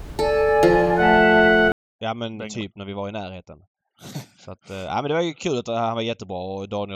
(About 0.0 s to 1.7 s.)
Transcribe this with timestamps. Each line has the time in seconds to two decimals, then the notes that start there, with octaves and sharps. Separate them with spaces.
0.19 A4 D5 G#5
0.63 F3
0.98 A3 E5 F#5 A5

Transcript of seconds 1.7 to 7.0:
Ja men Pengar. typ när vi var i närheten. Så att, eh, ja men det var ju kul att han var jättebra och Daniel